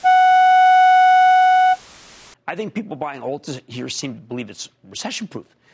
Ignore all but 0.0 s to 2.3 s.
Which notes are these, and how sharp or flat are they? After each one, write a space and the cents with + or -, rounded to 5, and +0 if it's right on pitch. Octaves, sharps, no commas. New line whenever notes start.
F#5 +0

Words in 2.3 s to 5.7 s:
I think people buying Ulta here seem to believe it's recession proof,